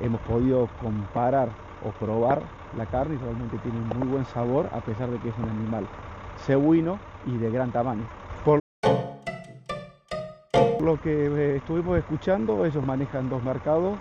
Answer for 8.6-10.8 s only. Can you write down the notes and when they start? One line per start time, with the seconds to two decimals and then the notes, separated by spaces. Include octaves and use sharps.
8.84 C#2 C#3 F3 G#3 F#5
9.27 E5
9.70 D5
10.12 D#5
10.54 C#2 C#3 F3 A#3 F5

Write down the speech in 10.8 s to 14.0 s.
lo que eh, estuvimos escuchando, ellos manejan dos mercados,